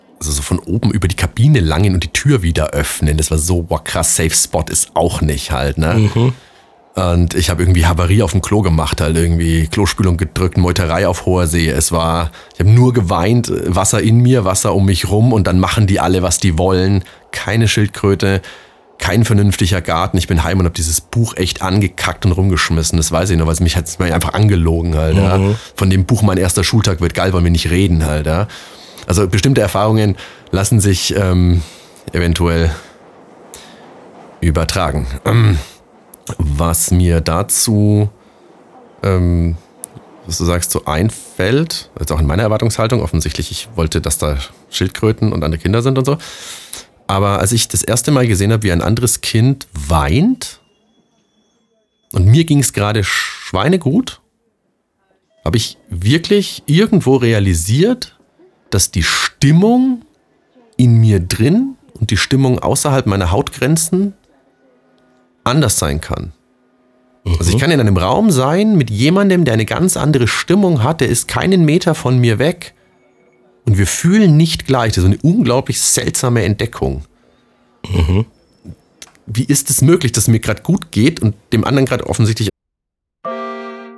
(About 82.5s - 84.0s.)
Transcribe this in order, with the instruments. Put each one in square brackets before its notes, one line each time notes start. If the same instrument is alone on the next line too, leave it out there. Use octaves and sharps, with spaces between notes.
[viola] A#3 G4 [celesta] C5 E5 D6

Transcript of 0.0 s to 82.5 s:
also so von oben über die Kabine langen und die Tür wieder öffnen. Das war so, boah, krass, Safe Spot ist auch nicht halt, ne? Und ich habe irgendwie Havarie auf dem Klo gemacht, halt irgendwie Klospülung gedrückt, Meuterei auf hoher See. Es war, ich habe nur geweint, Wasser in mir, Wasser um mich rum und dann machen die alle, was die wollen. Keine Schildkröte, kein vernünftiger Garten. Ich bin heim und habe dieses Buch echt angekackt und rumgeschmissen. Das weiß ich noch, weil es mich hat es mir einfach angelogen halt. Ja. Von dem Buch mein erster Schultag wird geil, wollen wir nicht reden halt. Ja. Also bestimmte Erfahrungen lassen sich ähm, eventuell übertragen. Ähm, was mir dazu, ähm, was du sagst, so einfällt, also auch in meiner Erwartungshaltung, offensichtlich, ich wollte, dass da Schildkröten und andere Kinder sind und so. Aber als ich das erste Mal gesehen habe, wie ein anderes Kind weint, und mir ging es gerade schweinegut, habe ich wirklich irgendwo realisiert, dass die Stimmung in mir drin und die Stimmung außerhalb meiner Hautgrenzen anders sein kann. Also ich kann in einem Raum sein mit jemandem, der eine ganz andere Stimmung hat, der ist keinen Meter von mir weg und wir fühlen nicht gleich. Das ist eine unglaublich seltsame Entdeckung. Wie ist es möglich, dass es mir gerade gut geht und dem anderen gerade offensichtlich